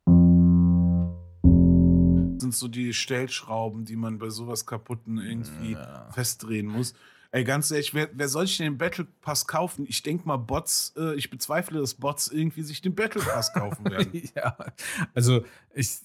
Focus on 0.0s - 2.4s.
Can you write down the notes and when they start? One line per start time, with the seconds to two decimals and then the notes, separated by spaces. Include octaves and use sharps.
0.07 F2
1.44 F1